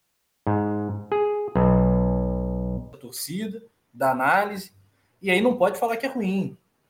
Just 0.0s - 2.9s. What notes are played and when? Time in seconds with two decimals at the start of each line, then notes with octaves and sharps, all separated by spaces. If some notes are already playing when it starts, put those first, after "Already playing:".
0.47 G#2
1.12 G#4
1.55 B1